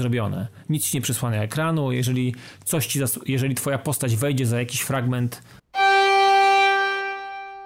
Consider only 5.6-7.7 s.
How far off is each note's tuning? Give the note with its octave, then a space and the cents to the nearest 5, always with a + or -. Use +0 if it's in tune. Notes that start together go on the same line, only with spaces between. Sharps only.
G4 +0 G5 +0